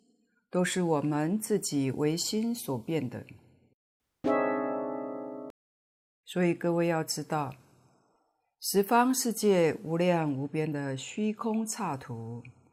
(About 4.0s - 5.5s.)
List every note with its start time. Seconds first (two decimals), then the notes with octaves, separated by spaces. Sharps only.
4.24 C4 D4 D#4 G#4 C#5 E5